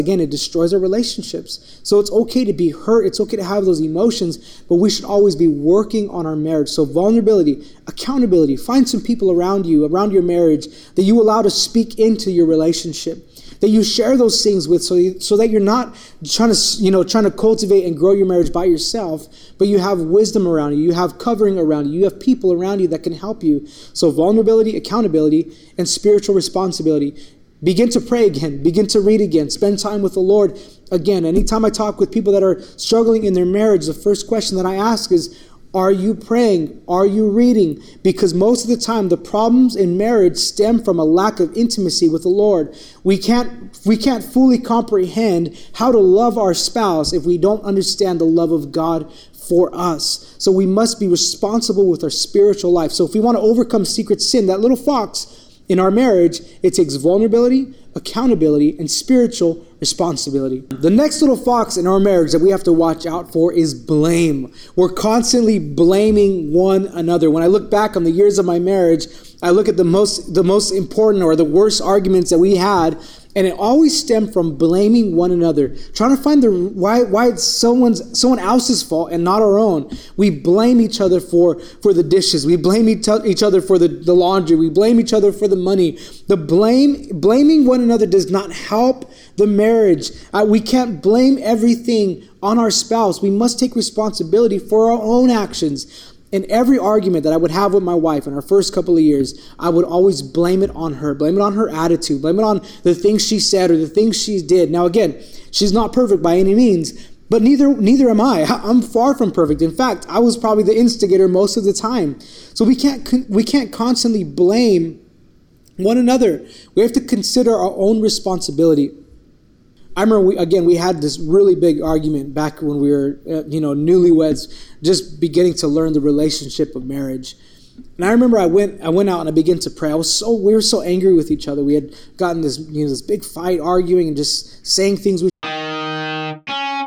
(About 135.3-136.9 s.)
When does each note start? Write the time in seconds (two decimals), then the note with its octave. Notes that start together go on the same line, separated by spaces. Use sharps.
135.44 D#3
136.48 C#4